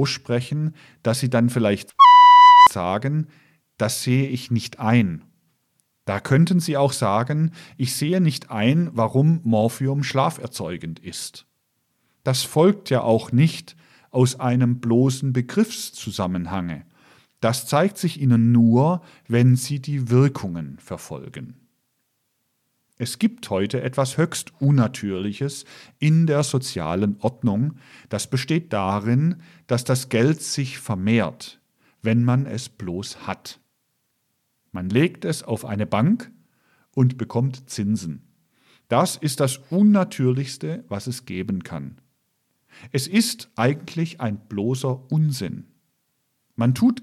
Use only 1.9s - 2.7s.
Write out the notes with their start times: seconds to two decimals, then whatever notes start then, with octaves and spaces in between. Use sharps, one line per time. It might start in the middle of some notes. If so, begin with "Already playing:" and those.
2.00 C#6
2.05 B5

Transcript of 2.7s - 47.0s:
sagen, das sehe ich nicht ein Da könnten Sie auch sagen, ich sehe nicht ein, warum Morphium schlaferzeugend ist. Das folgt ja auch nicht aus einem bloßen Begriffszusammenhange. Das zeigt sich Ihnen nur, wenn Sie die Wirkungen verfolgen. Es gibt heute etwas höchst Unnatürliches in der sozialen Ordnung, das besteht darin, dass das Geld sich vermehrt, wenn man es bloß hat. Man legt es auf eine Bank und bekommt Zinsen. Das ist das Unnatürlichste, was es geben kann. Es ist eigentlich ein bloßer Unsinn. Man tut